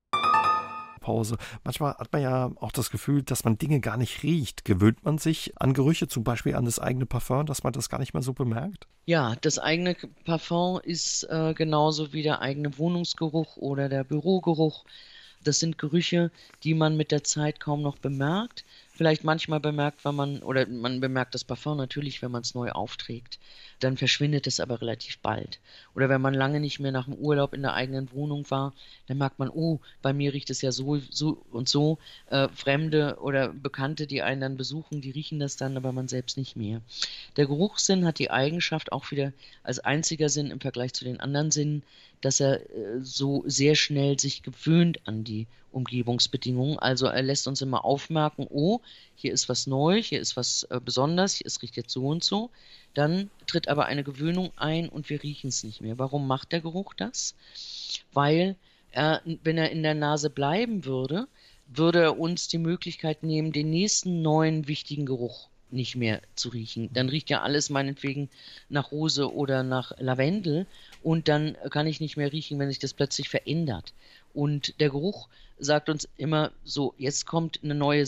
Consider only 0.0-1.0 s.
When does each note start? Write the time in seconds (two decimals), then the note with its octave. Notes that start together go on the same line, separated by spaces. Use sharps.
0.13 D6
0.23 D#6
0.34 A5
0.44 D#6